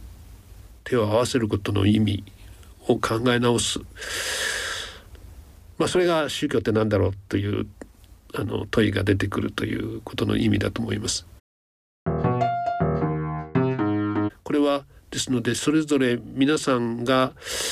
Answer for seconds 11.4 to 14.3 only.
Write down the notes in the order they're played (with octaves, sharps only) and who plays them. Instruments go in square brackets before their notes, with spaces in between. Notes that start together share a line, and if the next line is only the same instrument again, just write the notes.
[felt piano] D#1
B2
F5
F5
D#1
D#2
C3
G#2
G#2